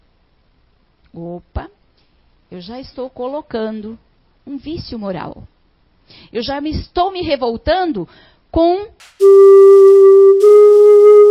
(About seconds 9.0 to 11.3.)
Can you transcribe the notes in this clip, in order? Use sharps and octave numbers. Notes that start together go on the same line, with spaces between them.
G4
G#4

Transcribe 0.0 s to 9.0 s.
Opa, eu já estou colocando um vício moral. Eu já me estou me revoltando com